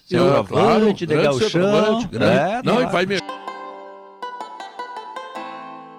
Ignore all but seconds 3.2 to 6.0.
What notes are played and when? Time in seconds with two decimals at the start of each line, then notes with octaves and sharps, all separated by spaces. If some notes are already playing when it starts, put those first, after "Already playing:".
Already playing: G3 D4
3.29 C5
3.48 C5
4.22 B4
4.41 A4
4.60 G4
4.79 B4
4.96 A4
5.16 C5
5.35 E3 A3 C4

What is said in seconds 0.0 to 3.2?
Seu é, claro, de Galchão. É, não, e vai mexer.